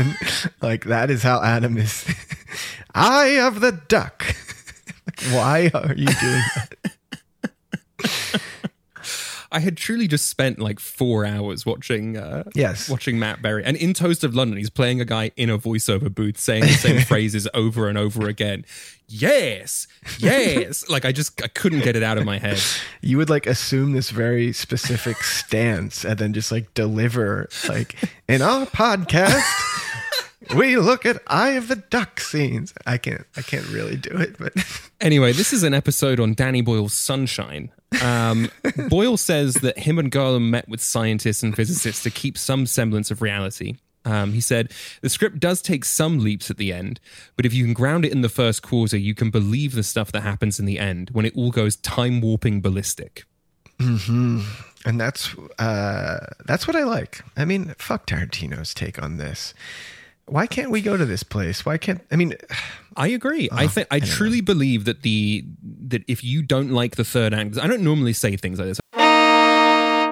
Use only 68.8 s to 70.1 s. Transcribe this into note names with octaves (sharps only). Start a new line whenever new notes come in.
A#3 D#4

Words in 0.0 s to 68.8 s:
like that is how Adam is. Eye of the duck. Why are you doing that? I had truly just spent like four hours watching uh Yes. watching Matt Berry. And in Toast of London, he's playing a guy in a voiceover booth saying the same phrases over and over again. Yes, yes. Like I just I couldn't get it out of my head. You would like assume this very specific stance and then just like deliver like in our podcast. We look at Eye of the Duck scenes. I can't. I can't really do it, but Anyway, this is an episode on Danny Boyle's Sunshine. Um, Boyle says that him and Garland met with scientists and physicists to keep some semblance of reality. Um, he said, The script does take some leaps at the end, but if you can ground it in the first quarter, you can believe the stuff that happens in the end when it all goes time warping ballistic. Mm-hmm. and that's uh, that's what I like. I mean, fuck Tarantino's take on this. Why can't we go to this place? Why can't I mean? I agree. I think I, don't truly believe that the that if you don't like the third act, I don't normally say things like this.